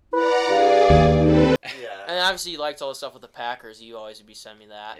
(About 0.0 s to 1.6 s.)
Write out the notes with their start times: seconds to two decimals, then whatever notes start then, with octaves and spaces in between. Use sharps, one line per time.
0.13 E4 B4 D5 F#5 A#5
0.49 G2 G#4 D5 F5
0.90 D#2
1.19 C4 D#4 A4 B4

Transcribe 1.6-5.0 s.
But yeah. and obviously, you liked all the stuff with the Packers. You always would be sending me that.